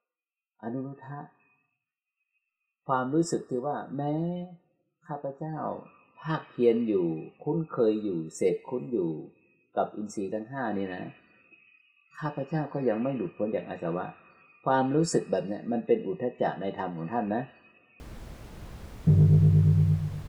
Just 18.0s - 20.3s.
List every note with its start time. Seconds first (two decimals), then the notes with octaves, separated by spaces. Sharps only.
19.07 G2 D3 D#3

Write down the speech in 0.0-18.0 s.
อนุรุทธะความรู้สึกที่ว่า แม้ข้าพเจ้าภาคเพียรอยู่คุ้นเคยอยู่เสพคุ้นอยู่กับอินทรีย์ทั้งห้านี่นะข้าพเจ้าก็ยังไม่หลุดพ้นจากอาสวะความรู้สึกแบบนี้มันเป็นอุทจจะในธรรมของท่านนะ